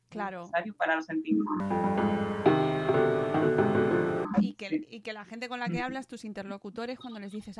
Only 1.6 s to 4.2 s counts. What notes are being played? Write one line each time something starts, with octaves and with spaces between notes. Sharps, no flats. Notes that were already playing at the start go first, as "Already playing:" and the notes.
Already playing: G2
F2
G2
F2 G#2
C3 D#3
C3
B2 D3
D#3
B2 D3
G#2 C3
B2 D3
D3 F3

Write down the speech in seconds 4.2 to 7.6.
Y que, y que la gente con la que hablas, tus interlocutores, cuando les dices,